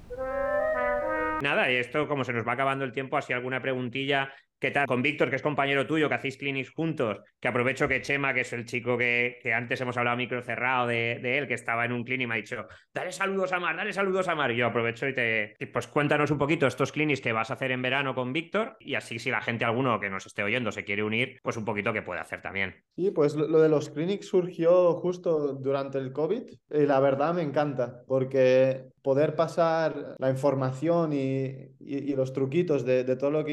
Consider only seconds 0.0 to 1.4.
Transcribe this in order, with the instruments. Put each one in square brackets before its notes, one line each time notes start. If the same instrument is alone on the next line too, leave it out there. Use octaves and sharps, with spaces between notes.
[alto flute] B4
[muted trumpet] C4 [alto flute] C5
[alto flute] C#5
D5
D#5
[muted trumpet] B3 [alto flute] D5
[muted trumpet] D#4 [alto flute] C5
[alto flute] B4